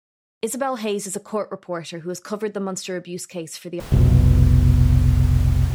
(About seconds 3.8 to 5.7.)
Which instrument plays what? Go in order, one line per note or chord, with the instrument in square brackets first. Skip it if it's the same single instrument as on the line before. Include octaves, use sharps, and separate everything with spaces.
[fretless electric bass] F1 B1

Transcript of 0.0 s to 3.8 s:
Isabel Hayes is a court reporter who has covered the Munster abuse case for the